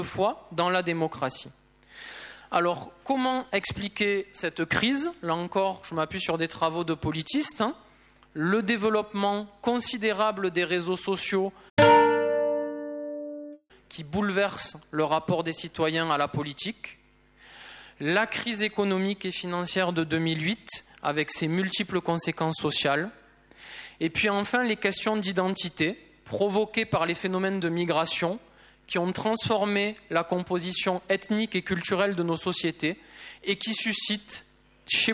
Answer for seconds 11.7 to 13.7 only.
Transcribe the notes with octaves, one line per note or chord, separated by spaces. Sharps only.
D4 A#4